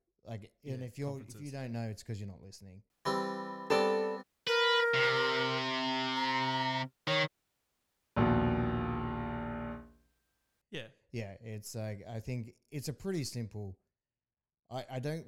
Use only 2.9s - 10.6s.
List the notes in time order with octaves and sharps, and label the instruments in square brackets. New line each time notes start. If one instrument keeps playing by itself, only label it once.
[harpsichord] E3 G3 C4
[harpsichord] G3 B3 C4 [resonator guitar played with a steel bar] A4 D5
[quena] A#4 [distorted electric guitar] B4
[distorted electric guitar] C3
[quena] A#5
[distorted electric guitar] D#3 [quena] C#5
[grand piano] A#1 D#2 B2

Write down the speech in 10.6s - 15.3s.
yeah. Yeah, it's like I think it's a pretty simple. I, I don't